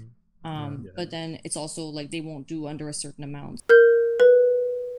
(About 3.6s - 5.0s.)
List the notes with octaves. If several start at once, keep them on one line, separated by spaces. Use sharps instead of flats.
A#4 G6
B4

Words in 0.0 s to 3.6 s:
Mhm. Um, Yeah. But then it's also like they won't do under a certain amount.